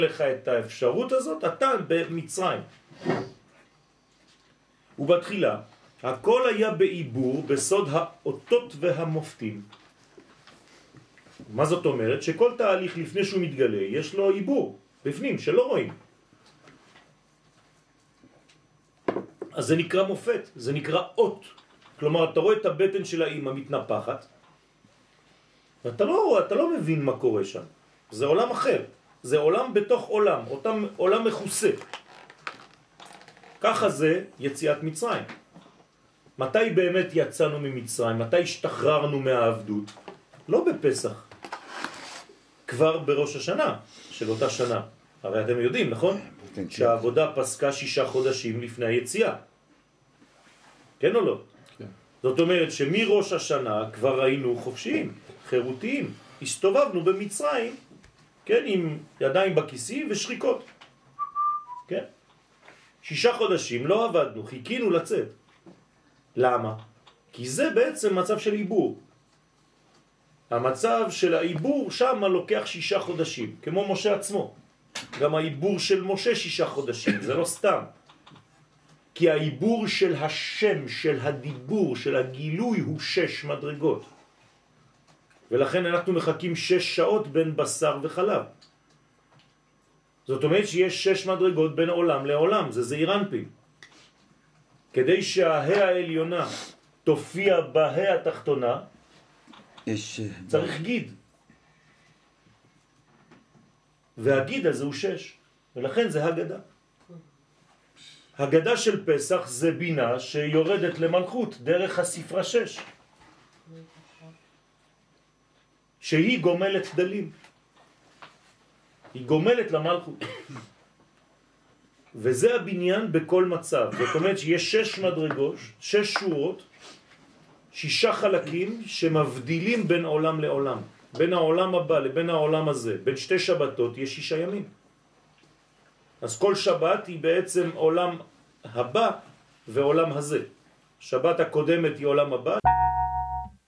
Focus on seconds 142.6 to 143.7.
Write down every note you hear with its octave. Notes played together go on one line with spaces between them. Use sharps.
C2 F#5 A#5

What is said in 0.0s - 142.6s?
לך את האפשרות הזאת, אתה במצרים. ובתחילה, הכל היה בעיבור בסוד האותות והמופתים. מה זאת אומרת? שכל תהליך לפני שהוא מתגלה, יש לו עיבור בפנים, שלא רואים. אז זה נקרא מופת, זה נקרא אות. כלומר, אתה רואה את הבטן של האימא מתנפחת, ואתה לא אתה לא מבין מה קורה שם. זה עולם אחר. זה עולם בתוך עולם, אותם, עולם מכוסה. ככה זה יציאת מצרים. מתי באמת יצאנו ממצרים? מתי השתחררנו מהעבדות? לא בפסח. כבר בראש השנה של אותה שנה. הרי אתם יודעים, נכון? שהעבודה פסקה שישה חודשים לפני היציאה. כן או לא? כן. זאת אומרת שמראש השנה כבר היינו חופשיים, חירותיים. הסתובבנו במצרים, כן, עם ידיים בכיסים ושריקות. כן? שישה חודשים לא עבדנו, חיכינו לצאת. למה? כי זה בעצם מצב של עיבור. המצב של העיבור שם לוקח שישה חודשים, כמו משה עצמו. גם העיבור של משה שישה חודשים, זה לא סתם. כי העיבור של השם, של הדיבור, של הגילוי הוא שש מדרגות. ולכן אנחנו מחכים שש שעות בין בשר וחלב. זאת אומרת שיש שש מדרגות בין עולם לעולם, זה זעיר אנפין. כדי שההא העליונה תופיע בהא התחתונה, יש... אה, צריך גיד. והגיד הזה הוא שש, ולכן זה הגדה. הגדה של פסח זה בינה שיורדת למלכות דרך הספרה שש, שהיא גומלת דלים. היא גומלת למלכות. וזה הבניין בכל מצב. זאת אומרת שיש שש מדרגות, שש שורות, שישה חלקים שמבדילים בין עולם לעולם. בין העולם הבא לבין העולם הזה, בין שתי שבתות, יש שישה ימים. אז כל שבת היא בעצם עולם הבא ועולם הזה. שבת הקודמת היא עולם הבא,